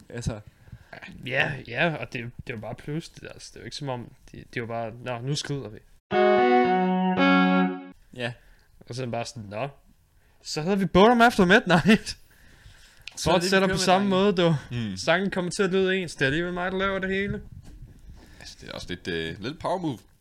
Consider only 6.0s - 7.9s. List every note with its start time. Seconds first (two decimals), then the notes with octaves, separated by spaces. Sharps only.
6.12 G#3 F#4
6.38 B3
6.65 F#3
7.17 F#3 C#4